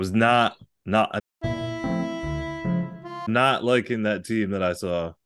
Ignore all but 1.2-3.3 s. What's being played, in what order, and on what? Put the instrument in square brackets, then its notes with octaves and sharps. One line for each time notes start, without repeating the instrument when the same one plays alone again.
[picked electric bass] A#2 [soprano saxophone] E4
[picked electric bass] F3 A3 C4
D2
C#3 F3 G#3
[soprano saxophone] F4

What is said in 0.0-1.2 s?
was not not